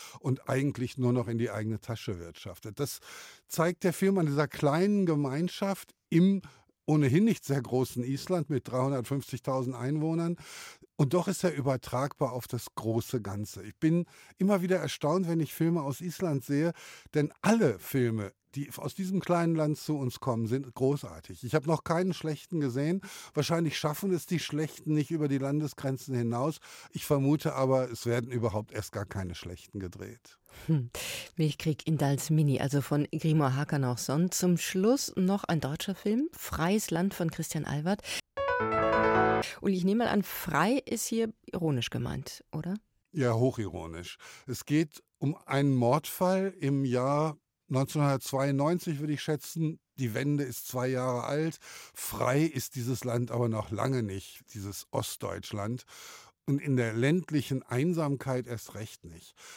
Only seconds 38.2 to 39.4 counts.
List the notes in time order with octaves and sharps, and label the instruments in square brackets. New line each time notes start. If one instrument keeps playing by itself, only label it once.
[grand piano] C#5
B4
A2 A4
E5
A1 C#5
A2 B4
A4
A1 F#4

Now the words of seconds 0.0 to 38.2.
und eigentlich nur noch in die eigene Tasche wirtschaftet. Das zeigt der Film an dieser kleinen Gemeinschaft im ohnehin nicht sehr großen Island mit 350.000 Einwohnern. Und doch ist er übertragbar auf das große Ganze. Ich bin immer wieder erstaunt, wenn ich Filme aus Island sehe, denn alle Filme die aus diesem kleinen Land zu uns kommen, sind großartig. Ich habe noch keinen schlechten gesehen. Wahrscheinlich schaffen es die Schlechten nicht über die Landesgrenzen hinaus. Ich vermute aber, es werden überhaupt erst gar keine Schlechten gedreht. Hm. Milchkrieg in Dalsmini, also von Grimor Hakanochson. Zum Schluss noch ein deutscher Film, Freies Land von Christian Albert.